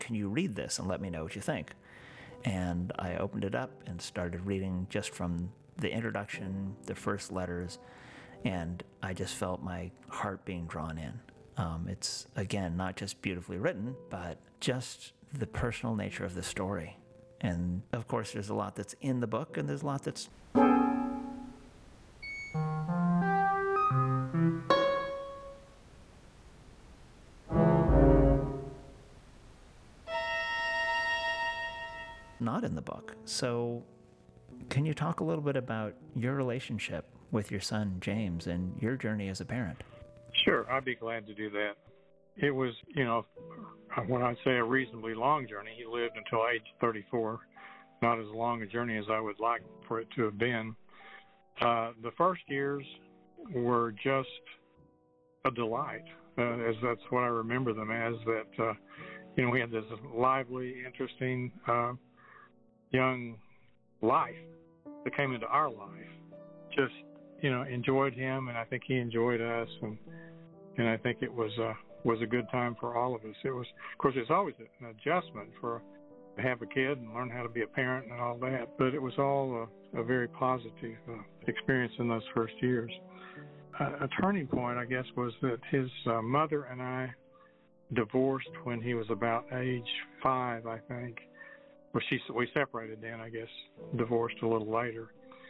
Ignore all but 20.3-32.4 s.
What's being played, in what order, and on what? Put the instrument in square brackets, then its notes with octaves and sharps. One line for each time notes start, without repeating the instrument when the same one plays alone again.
[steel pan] B3 C#4 G#4 A4 G5
[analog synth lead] C#7
D#3
F3
G4
D#6
C3
E3
[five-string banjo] C#5
[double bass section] C#2 E3
[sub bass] G#1 [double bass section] D#2 C#3
[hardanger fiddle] E5 A#5